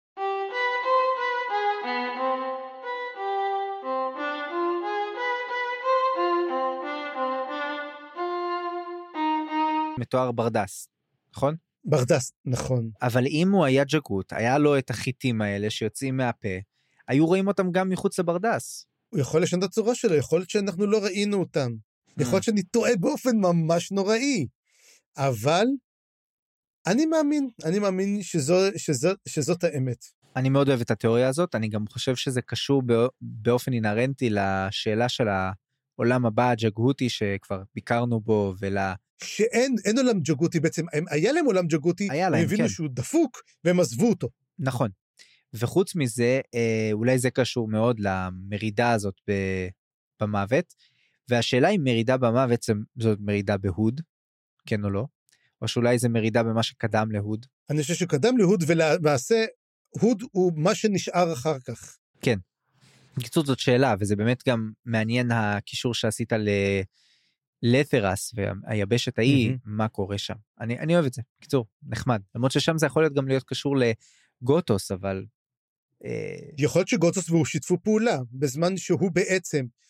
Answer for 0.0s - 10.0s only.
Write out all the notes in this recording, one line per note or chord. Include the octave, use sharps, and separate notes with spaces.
G4
B4
C5
B4
G#4
B3
C4
B4
G4
C4
D4
F4
G#4
B4
B4
C5
F4
C4
D4
C4
D4
F4
D#4
D#4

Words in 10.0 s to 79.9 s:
מתואר ברדס, נכון? ברדס, נכון. אבל אם הוא היה ג'גות, היה לו את החיטים האלה שיוצאים מהפה, היו רואים אותם גם מחוץ לברדס. הוא יכול לשנות את הצורה שלו, יכול להיות שאנחנו לא ראינו אותם. יכול להיות שאני טועה באופן ממש נוראי. אבל אני מאמין, אני מאמין שזו, שזו, שזאת האמת. אני מאוד אוהב את התיאוריה הזאת, אני גם חושב שזה קשור באופן אינהרנטי לשאלה של העולם הבא הג'גהותי שכבר ביקרנו בו ול... שאין אין עולם ג'גותי בעצם, הם, היה להם עולם ג'גותי, היה להם, הם הבינו כן. שהוא דפוק והם עזבו אותו. נכון. וחוץ מזה, אה, אולי זה קשור מאוד למרידה הזאת ב, במוות, והשאלה אם מרידה במוות זאת מרידה בהוד, כן או לא, או שאולי זה מרידה במה שקדם להוד. אני חושב שקדם להוד ולמעשה הוד הוא מה שנשאר אחר כך. בקיצור זאת שאלה וזה באמת גם מעניין הקישור שעשית ללת'רס והיבשת ההיא מהמם. מה קורה שם אני אני אוהב את זה בקיצור נחמד למרות ששם זה יכול להיות גם להיות קשור לגוטוס אבל אה, יכול להיות שגוטוס והוא שיתפו פעולה, בזמן שהוא בעצם